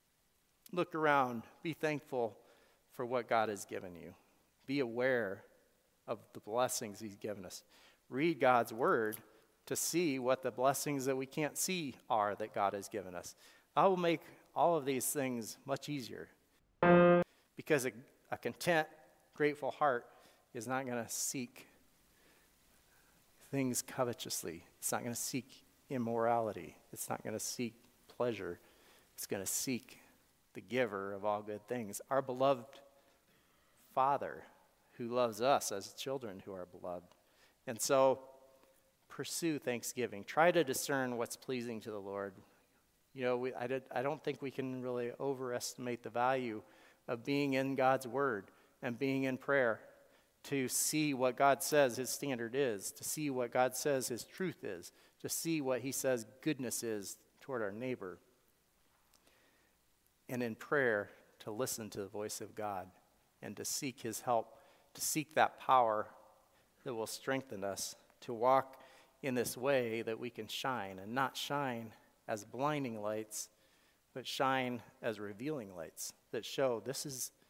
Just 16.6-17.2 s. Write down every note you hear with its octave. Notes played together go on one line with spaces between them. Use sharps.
F3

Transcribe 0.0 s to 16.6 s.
Look around, be thankful for what God has given you. Be aware of the blessings He's given us. Read God's Word to see what the blessings that we can't see are that God has given us. I will make all of these things much easier